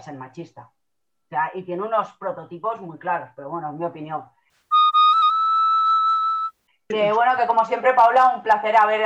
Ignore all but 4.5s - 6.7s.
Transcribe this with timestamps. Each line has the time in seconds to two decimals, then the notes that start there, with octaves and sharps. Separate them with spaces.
4.71 D#6
4.93 D#6
5.13 E6
5.22 D#6
5.30 E6